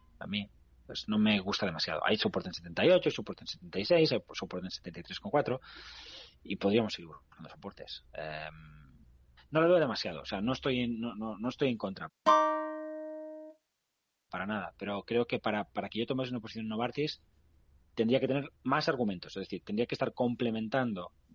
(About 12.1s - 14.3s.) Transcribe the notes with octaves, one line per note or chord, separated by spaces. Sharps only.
D#4 C6 D6